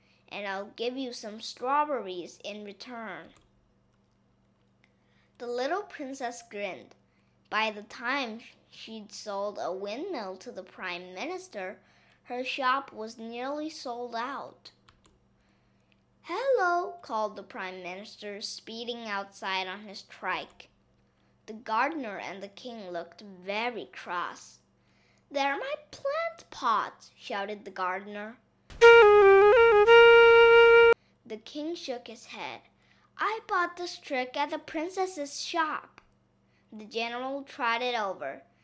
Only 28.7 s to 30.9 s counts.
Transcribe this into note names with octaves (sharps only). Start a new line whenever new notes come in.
A#4
G#4
G4
G#4
C5
A#4
G#4
A#4